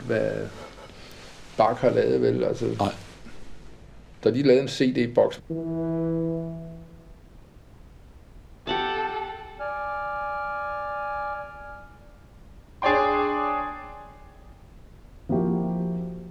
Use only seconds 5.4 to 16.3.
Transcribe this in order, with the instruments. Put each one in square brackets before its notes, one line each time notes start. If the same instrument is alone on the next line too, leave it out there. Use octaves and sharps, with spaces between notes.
[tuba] E3
[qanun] G4 F#5 A5 [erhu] A4
[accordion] D5 G#5 F6
[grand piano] D4 G#4 C#5 D5 G5 C6
[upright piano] F3 A#3 E4 F#4 G4